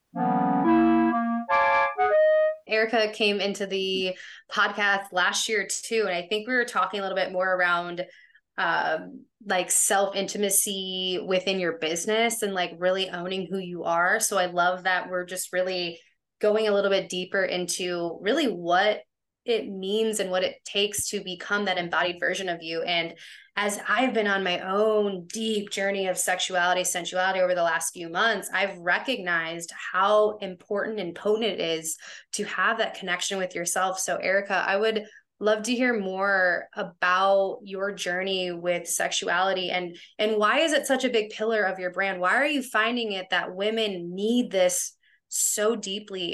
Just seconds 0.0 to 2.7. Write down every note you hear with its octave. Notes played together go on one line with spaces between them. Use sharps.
D#3 F3 G3 A#3 B3 C#4
A#3 E4
A#3
C#5 F5 G#5 A5 C6 D6
G#4 F#5
D#5